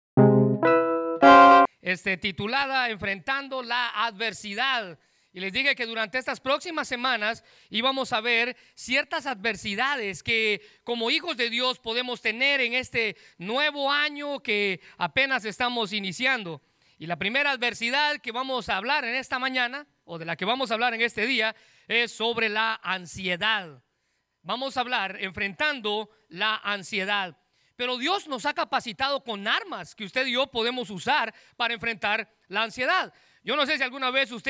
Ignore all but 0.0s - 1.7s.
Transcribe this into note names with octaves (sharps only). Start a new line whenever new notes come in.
C3 G#3
E4 B4 E6
C#4 G4 C5 F5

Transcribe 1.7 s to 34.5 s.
este, titulada Enfrentando la adversidad. Y les dije que durante estas próximas semanas íbamos a ver ciertas adversidades que como hijos de Dios podemos tener en este nuevo año que apenas estamos iniciando. Y la primera adversidad que vamos a hablar en esta mañana, o de la que vamos a hablar en este día, es sobre la ansiedad. Vamos a hablar enfrentando la ansiedad. Pero Dios nos ha capacitado con armas que usted y yo podemos usar para enfrentar la ansiedad. Yo no sé si alguna vez usted